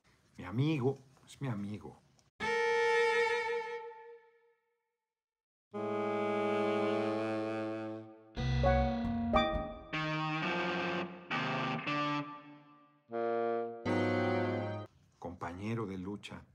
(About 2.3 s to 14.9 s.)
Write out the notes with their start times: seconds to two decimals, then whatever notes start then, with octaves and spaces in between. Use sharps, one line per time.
2.40 A4 A#4
5.74 A2 G#3
8.37 C2 A#3 B4
8.64 C#5 F#5
9.04 F2
9.33 D4 E4 D#5 G5 D6
9.53 C#4 D4
9.94 D#3
10.42 F#2 F3
11.31 D#2 C3
11.87 D3
13.11 A#2
13.86 G#2 F3 F#3 B3 D#4 G5